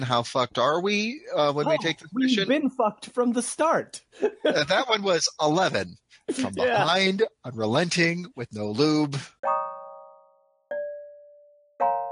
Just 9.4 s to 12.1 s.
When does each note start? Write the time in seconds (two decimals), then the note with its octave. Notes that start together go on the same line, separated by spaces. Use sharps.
9.43 C#5 D#5 G5 A#5 C#6 D#6
10.71 D5
11.80 A#4 C#5 F5 G#5 A#5 C6